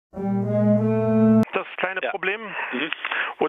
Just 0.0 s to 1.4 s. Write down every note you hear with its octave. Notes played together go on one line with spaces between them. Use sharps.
A#2 G3
G#3
A3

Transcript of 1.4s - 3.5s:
das kleine ja. Problem, mhm. wo